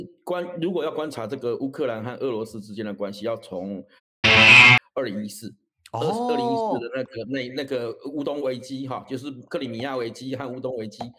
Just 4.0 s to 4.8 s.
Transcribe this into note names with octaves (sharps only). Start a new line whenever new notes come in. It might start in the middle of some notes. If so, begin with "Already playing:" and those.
A2
A2
B2
B2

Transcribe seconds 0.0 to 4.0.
观如果要观察这个乌克兰和俄罗斯之间的关系，要从